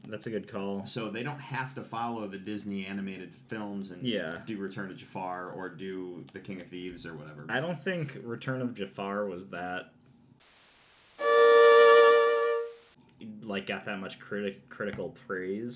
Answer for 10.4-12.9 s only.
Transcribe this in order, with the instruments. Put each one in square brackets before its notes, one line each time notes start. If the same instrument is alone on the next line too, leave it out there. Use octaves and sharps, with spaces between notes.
[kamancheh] A#4 D5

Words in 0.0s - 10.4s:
That's a good call. So they don't have to follow the Disney animated films and Yeah. do Return of Jafar or do The King of Thieves or whatever. I don't think Return of Jafar was that